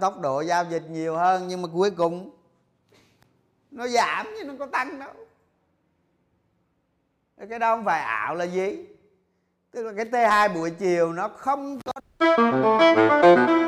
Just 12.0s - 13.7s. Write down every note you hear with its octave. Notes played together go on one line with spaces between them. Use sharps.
E4
A#3
C3
A3
E4
A2
D4
F3
B2
E4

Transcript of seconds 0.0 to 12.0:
tốc độ giao dịch nhiều hơn, nhưng mà cuối cùng nó giảm chứ nó có tăng đâu. Cái đó không phải ảo là gì? Tức là cái T2 buổi chiều nó không có